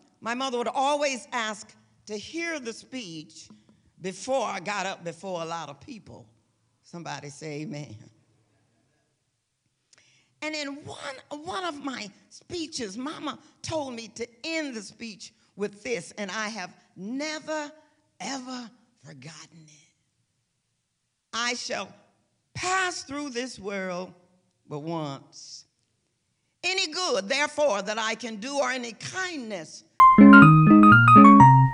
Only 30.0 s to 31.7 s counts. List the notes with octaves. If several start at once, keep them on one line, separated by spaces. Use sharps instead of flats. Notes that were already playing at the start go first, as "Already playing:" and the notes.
Already playing: C6
G#3 C#4
F6
D#3 D#6
G#3 D#4
D#6
A#2 F6
D#6
G#3 C#4
C#6
C3 A#5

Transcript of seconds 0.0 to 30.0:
my mother would always ask to hear the speech before I got up before a lot of people. Somebody say amen. And in one, one of my speeches, Mama told me to end the speech with this, and I have never, ever forgotten it. I shall pass through this world but once. Any good, therefore, that I can do, or any kindness